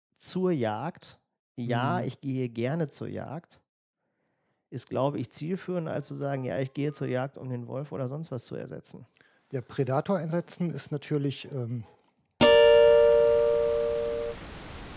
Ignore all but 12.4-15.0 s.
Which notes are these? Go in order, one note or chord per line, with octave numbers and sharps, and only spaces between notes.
A#4 D5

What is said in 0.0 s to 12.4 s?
zur Jagd. Ja, Mhm. ich gehe gerne zur Jagd ist, glaube ich, zielführender, als zu sagen, ja, ich gehe zur Jagd, um den Wolf oder sonst was zu ersetzen. Ja, Predator einsetzen ist natürlich, ähm,